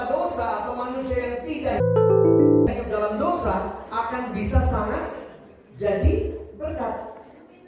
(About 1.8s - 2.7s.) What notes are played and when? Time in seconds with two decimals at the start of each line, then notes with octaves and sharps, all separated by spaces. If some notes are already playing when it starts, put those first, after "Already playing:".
Already playing: A2 E3 B4 C5
1.96 A4
2.10 G4
2.25 E4
2.40 D4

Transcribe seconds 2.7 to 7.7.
hidup dalam dosa akan bisa sangat jadi berkat.